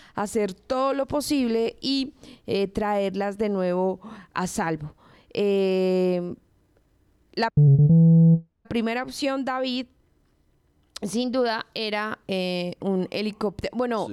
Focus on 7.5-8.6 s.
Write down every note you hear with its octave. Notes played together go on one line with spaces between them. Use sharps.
D3
C#3
D3
E3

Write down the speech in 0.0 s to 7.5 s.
hacer todo lo posible y traerlas de nuevo a salvo. Eh, la